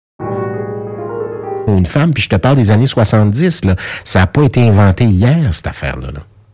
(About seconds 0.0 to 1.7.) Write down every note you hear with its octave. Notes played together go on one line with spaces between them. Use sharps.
B1 A2 E3 G3 F#4
F#4
G#4
G#4
F4
A#4
A4
G#4
G4